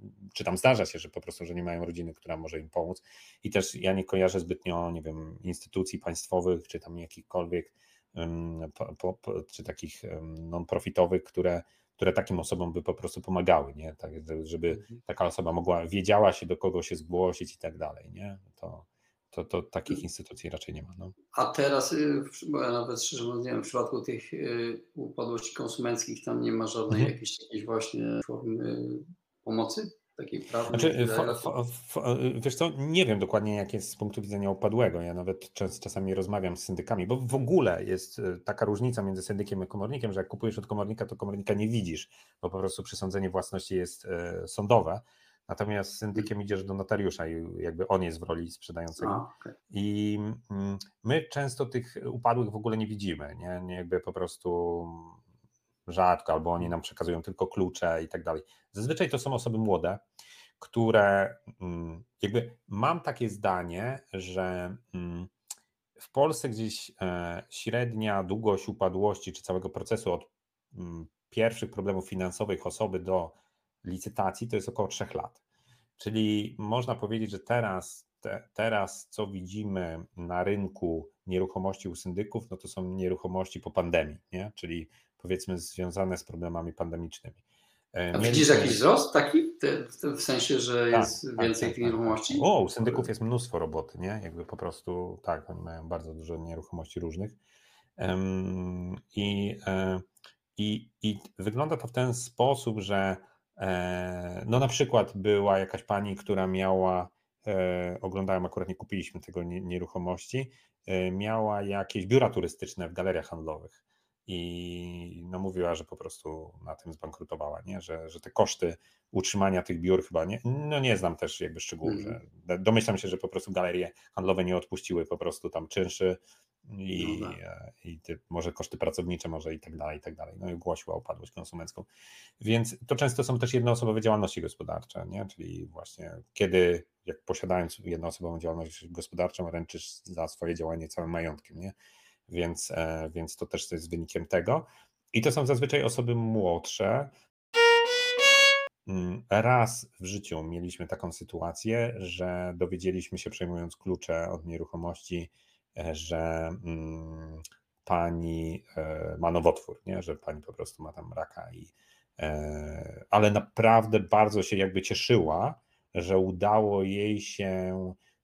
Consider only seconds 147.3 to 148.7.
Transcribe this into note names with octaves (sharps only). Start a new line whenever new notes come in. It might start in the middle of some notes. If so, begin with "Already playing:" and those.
A#4
B4
C#5